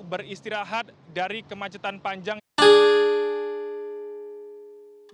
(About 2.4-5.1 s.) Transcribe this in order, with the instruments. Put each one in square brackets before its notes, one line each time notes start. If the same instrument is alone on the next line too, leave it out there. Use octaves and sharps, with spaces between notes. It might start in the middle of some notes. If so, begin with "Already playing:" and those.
[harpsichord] D4 G#4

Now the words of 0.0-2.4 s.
beristirahat dari kemacetan panjang